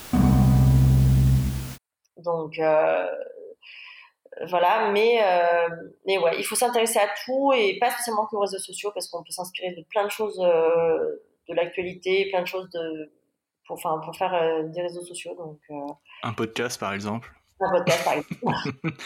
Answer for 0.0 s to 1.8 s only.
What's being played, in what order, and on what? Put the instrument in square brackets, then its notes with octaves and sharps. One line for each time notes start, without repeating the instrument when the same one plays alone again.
[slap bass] C2 G3 G#3 B3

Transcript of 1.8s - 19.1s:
Donc, euh, voilà, mais, euh, mais ouais, il faut s'intéresser à tout et pas spécialement qu'aux réseaux sociaux parce qu'on peut s'inspirer de plein de choses euh, de l'actualité, plein de choses de, pour, enfin, pour faire des réseaux sociaux. Donc, un podcast, par exemple un podcast par exemple.